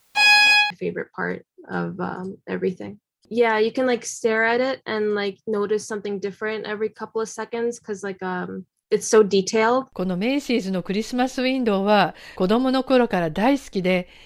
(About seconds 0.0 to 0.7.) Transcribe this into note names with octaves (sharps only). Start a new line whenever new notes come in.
G#5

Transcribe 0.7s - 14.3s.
favorite part of um, everything. Yeah, you can like stare at it and like notice something different every couple of seconds because like um it's so detailed. このメイシーズのクリスマスウィンドウは子供の頃から大好きで、